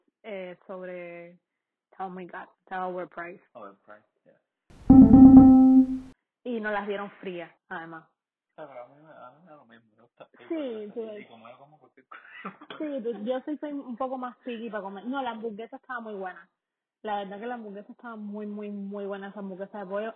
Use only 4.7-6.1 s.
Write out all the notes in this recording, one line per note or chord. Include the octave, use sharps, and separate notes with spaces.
C4
A3
C4
C4
C4